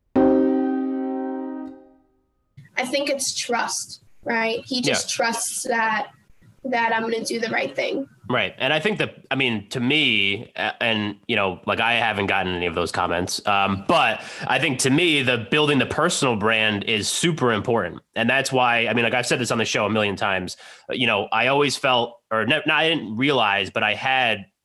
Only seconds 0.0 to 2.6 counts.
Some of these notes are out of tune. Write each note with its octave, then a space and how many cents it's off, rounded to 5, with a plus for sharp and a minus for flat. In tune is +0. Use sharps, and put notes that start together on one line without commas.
C4 +20 D#4 +0 G4 -25